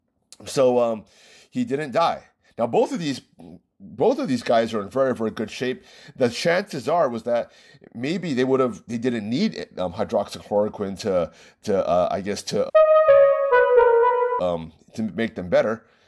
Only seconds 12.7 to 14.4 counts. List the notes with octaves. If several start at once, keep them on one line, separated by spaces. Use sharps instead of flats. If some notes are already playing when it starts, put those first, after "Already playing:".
D#5
D#5
C#5
B4
A#4
B4